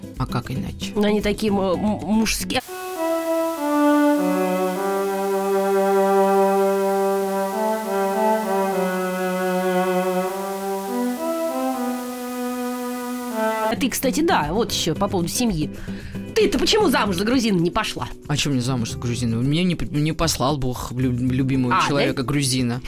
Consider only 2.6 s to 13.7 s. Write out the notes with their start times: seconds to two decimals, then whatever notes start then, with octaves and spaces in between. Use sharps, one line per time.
2.69 F#4
2.99 E4
3.29 E4
3.59 D4
4.20 F#3
4.81 G3
7.25 G3
7.56 A3
7.87 G3
8.17 A3
8.46 G3
8.77 F#3
10.30 G3
10.90 B3
11.21 E4
11.52 C4
11.81 B3
13.34 A3